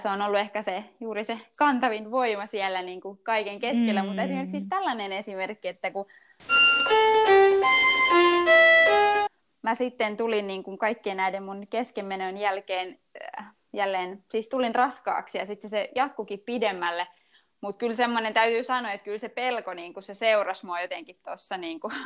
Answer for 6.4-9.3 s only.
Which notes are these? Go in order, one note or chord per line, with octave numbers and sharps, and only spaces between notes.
F6
A4
G4
C6
F4
E5
G#4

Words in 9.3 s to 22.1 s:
mä sitten tulin niin kuin kaikkien näiden mun keskenmenon jälkeen äh, jälleen, siis tulin raskaaksi ja sitten se jatkukin pidemmälle. Mutta kyllä semmoinen täytyy sanoa, että kyllä se pelko, niin kuin se seurasi mua jotenkin tuossa niin